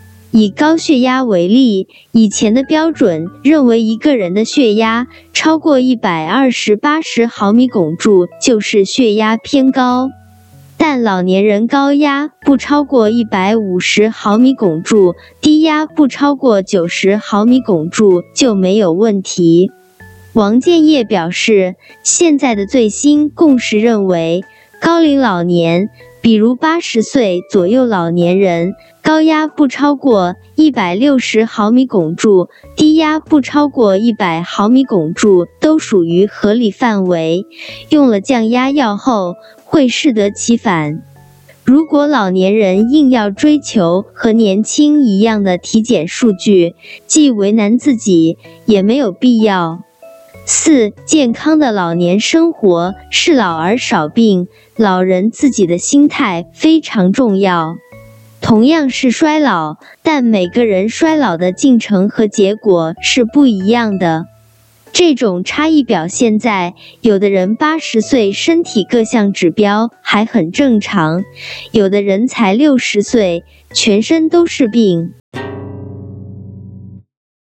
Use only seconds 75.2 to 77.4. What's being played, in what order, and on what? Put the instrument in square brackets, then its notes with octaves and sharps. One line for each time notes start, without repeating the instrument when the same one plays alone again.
[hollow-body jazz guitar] B1 G2 C#3 G4 E5 A#5